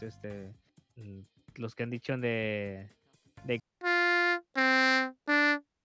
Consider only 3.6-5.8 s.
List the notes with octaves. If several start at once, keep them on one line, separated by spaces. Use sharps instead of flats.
F4
C4
D4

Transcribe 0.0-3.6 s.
este, mm, los que han dicho de, de